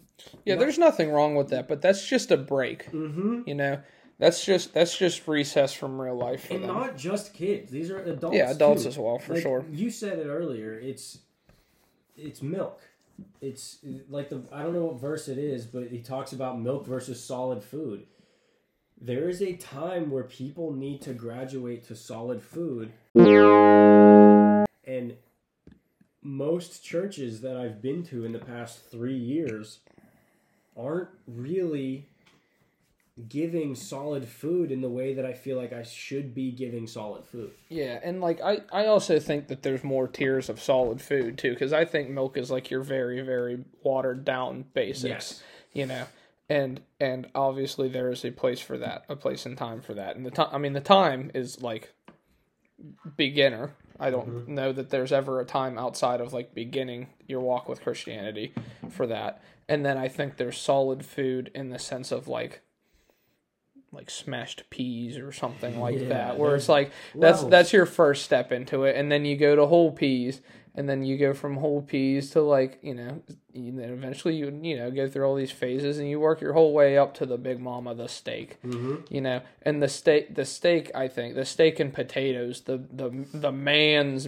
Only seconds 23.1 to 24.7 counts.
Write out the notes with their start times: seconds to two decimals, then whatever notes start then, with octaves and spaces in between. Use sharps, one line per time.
23.15 A#2 F3
23.24 G#2 G#3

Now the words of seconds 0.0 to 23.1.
Yeah, there's nothing wrong with that, but that's just a break. mm-hmm. You know, that's just that's just recess from real life for and them. not just kids. These are adults. yeah, adults too. as well, for Like, sure. You said it earlier. It's it's milk. It's like the I don't know what verse it is, but he talks about milk versus solid food. There is a time where people need to graduate to solid food,